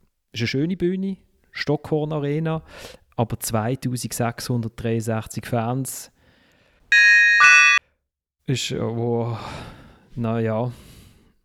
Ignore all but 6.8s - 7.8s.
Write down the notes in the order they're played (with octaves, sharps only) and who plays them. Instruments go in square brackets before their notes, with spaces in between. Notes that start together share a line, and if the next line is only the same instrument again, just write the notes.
[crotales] G#6 A#6 D#7
D6 F#6 B6 D#7 E7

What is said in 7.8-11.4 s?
ist, oh, naja,